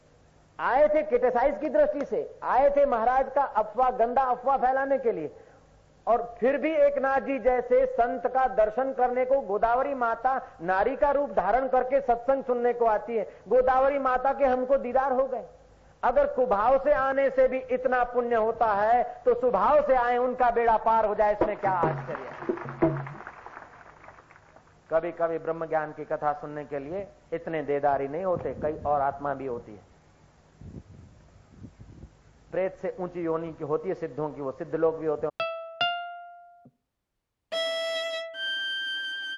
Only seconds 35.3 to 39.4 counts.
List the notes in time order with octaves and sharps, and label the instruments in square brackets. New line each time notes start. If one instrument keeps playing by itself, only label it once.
[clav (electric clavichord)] E5
F5
[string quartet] E5
G6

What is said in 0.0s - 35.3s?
आए थे क्रिटिसाइज की दृष्टि से, आए थे महाराज का अफवाह, गंदा अफवाह फैलाने के लिए। और फिर भी एक नाथ जी जैसे संत का दर्शन करने को गोदावरी माता नारी का रूप धारण करके सत्संग सुनने को आती है, गोदावरी माता के हमको दीदार हो गए। अगर कुभाव से आने से भी इतना पुण्य होता है तो सुभाव से आए, उनका बेड़ा पार हो जाए, इसमें क्या आश्चर्य कभी कभी ब्रह्म ज्ञान की कथा सुनने के लिए इतने देदारी नहीं होते, कई और आत्मा भी होती है। प्रेत से ऊँची योनि की होती है सिद्धों की, वो सिद्ध लोग भी होते हैं